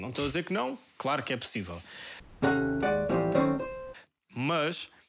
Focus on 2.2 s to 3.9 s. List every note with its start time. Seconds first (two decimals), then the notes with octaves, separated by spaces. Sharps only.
2.42 D#2 C3 C#4 A4 F#5 A#5
2.83 D#2 G#3 D5 F#5
3.09 A2 E3 F3 G3 C4
3.35 D#3 F#3 A3 C4 C#4 C5
3.60 C5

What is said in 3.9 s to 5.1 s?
Mas